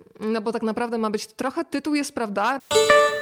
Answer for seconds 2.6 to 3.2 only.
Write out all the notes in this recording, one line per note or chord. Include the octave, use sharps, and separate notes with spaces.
D4 A4
D5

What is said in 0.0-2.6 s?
no bo tak naprawdę ma być trochę tytuł jest, prawda?